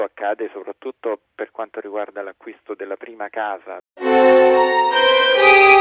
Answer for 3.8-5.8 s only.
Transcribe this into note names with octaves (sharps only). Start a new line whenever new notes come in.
C4 F#4 A4
A#5
B4 C5 G6 D7
G4 G#4 D#6 B6 D7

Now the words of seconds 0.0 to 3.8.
accade soprattutto per quanto riguarda l'acquisto della prima casa,